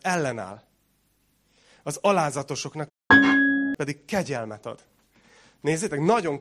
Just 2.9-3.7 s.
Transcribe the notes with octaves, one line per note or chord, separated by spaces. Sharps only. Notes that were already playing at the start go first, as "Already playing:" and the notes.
C#4 G#6